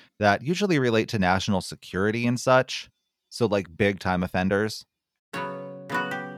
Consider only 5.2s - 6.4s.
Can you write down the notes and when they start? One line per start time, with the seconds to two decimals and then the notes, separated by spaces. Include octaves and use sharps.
5.33 C#3 F#3 B3 C#5
5.89 C#3 F#3 B3 F#4
6.11 G4